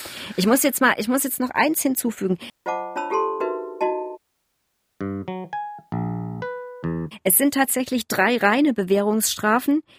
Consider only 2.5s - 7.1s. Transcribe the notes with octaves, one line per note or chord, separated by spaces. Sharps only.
F4 C5 D#5 F#5 A5 D6
D4 F4 C#5 A5 B5 E6
F4 G4 A4 A5 C6
D#4 F#4 A#4 B4 E5
D#4 E4 F#4 D#5 A5
G2
F#3
G#5
A#1
B4
E2